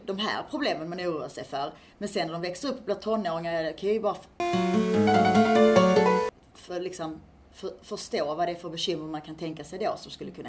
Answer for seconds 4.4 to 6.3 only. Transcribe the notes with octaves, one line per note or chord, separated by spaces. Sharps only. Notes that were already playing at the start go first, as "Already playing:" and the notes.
Already playing: F4
F#3
A3
G#2
F#5
F#3 F5
F#5
A3 F5
F5
F4 D5
F#3 C#5
F#3 A4
B4